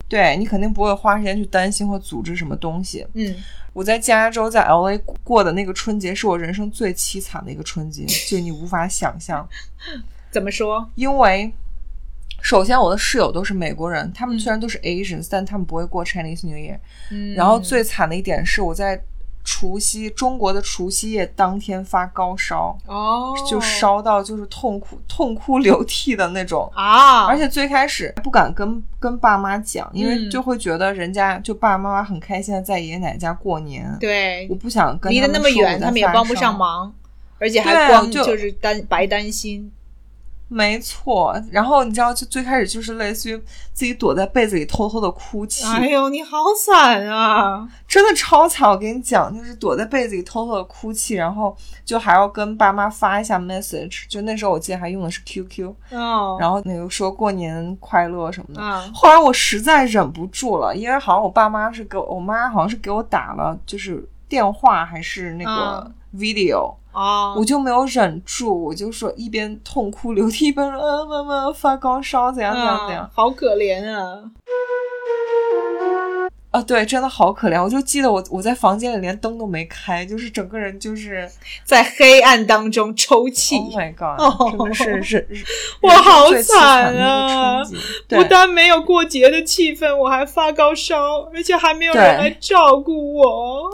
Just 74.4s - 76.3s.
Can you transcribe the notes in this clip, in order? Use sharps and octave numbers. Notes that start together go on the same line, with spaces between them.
B4
B4
A#4
A#4
F4
F#4